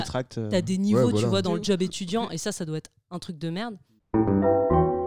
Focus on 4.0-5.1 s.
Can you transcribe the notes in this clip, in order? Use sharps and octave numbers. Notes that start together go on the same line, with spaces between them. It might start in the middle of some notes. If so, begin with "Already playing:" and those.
A2 C#4 E4 G4
G2
C#4 E4 B4 E5
E2 F#4 C#5 G5 C#6